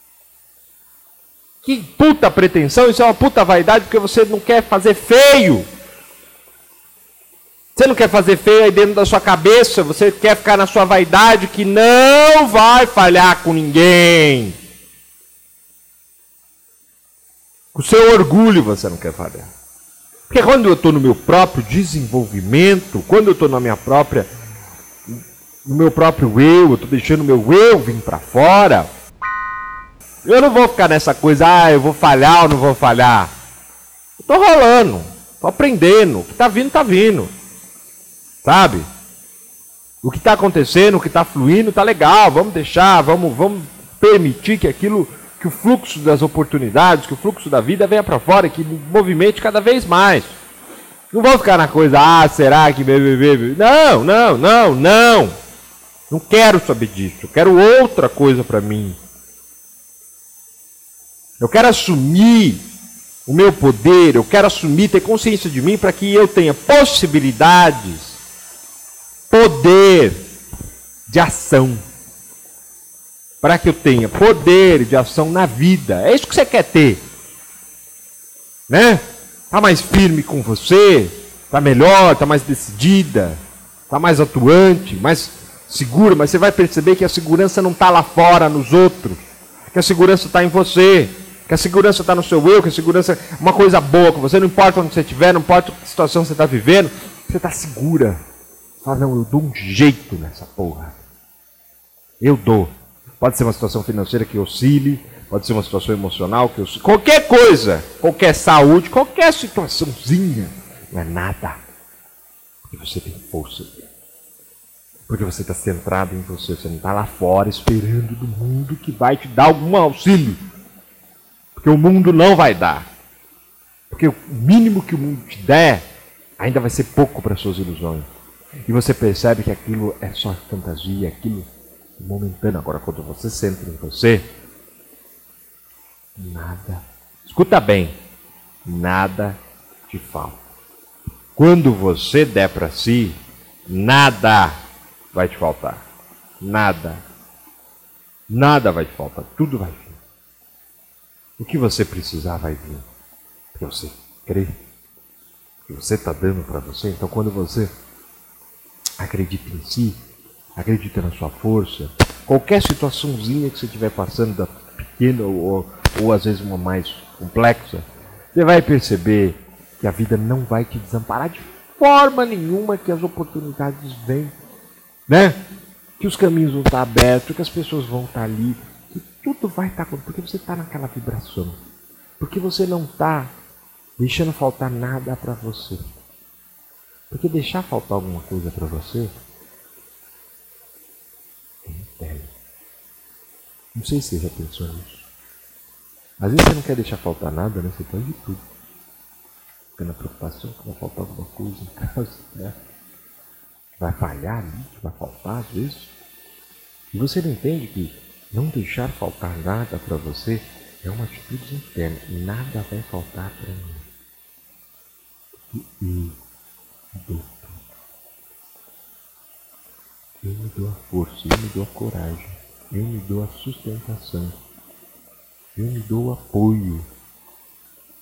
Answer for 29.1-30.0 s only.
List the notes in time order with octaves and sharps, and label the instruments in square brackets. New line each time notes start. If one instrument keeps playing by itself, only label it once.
[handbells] C6 D#6 F#6 A#6 B6 D7